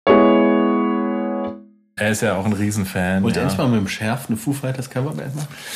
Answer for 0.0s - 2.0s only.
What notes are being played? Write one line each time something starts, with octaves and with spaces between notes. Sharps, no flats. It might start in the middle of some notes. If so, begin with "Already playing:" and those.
G#3 B3 E4 C#5